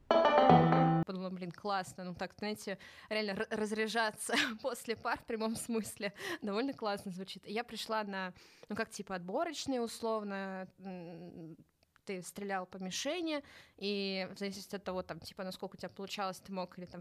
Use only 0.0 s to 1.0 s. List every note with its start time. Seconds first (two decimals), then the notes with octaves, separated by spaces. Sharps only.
0.11 E4
0.25 D4
0.38 C4
0.49 E3 B3
0.72 C4